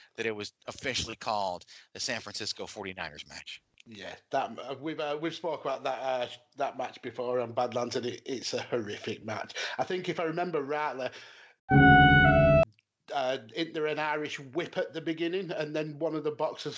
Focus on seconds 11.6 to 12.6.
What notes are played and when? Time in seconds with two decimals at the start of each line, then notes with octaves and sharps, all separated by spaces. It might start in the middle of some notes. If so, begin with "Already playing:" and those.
11.71 E1 D2 C#3 F#5
12.25 E5